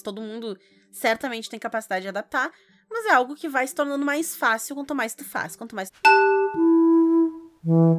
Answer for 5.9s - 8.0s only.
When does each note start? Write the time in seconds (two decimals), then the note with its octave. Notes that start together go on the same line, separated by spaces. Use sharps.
6.05 G4 A5 F#6 E7
6.55 E4
7.64 E3